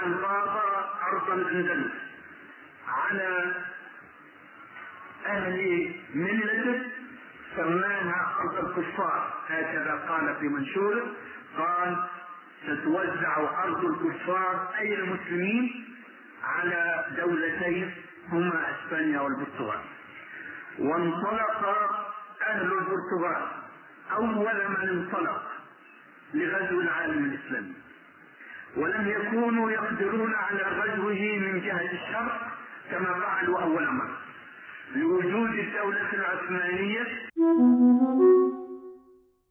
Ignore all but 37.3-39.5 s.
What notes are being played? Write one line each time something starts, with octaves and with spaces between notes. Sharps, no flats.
E4
B3
B3
C4
F#4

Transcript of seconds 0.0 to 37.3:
البابا أرض الأندلس على أهل ملته سماها أرض الكفار. هكذا قال في منشوره قال ستوزع أرض الكفار أي المسلمين على دولتين هما إسبانيا والبرتغال. وانطلق أهل البرتغال. أول من انطلق لغزو العالم الإسلامي. ولم يكونوا يقدرون على غزوه من جهة الشرق كما فعلوا أول مرة. لوجود الدولة العثمانية